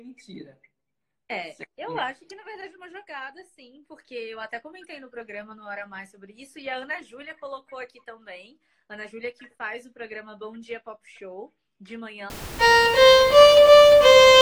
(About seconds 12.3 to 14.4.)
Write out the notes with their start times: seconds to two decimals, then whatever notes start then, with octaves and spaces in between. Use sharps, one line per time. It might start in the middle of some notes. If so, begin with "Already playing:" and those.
12.60 A#4
12.96 C5
13.32 D5
13.67 D5
14.03 C5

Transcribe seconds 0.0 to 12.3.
mentira. É, eu acho que na verdade é uma jogada, sim, porque eu até comentei no programa no Hora Mais sobre isso, e a Ana Júlia colocou aqui também. Ana Júlia que faz o programa Bom Dia Pop Show de manhã